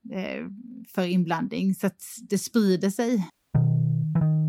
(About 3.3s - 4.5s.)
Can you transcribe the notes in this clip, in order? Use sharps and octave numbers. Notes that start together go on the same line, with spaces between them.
B2 D#3
E3
D#3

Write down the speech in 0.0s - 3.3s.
eh, för inblandning. Så att det sprider sig